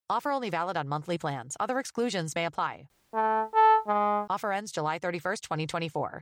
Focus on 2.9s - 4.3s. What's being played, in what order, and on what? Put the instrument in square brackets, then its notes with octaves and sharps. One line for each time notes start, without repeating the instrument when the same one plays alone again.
[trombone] A3
A4
G#3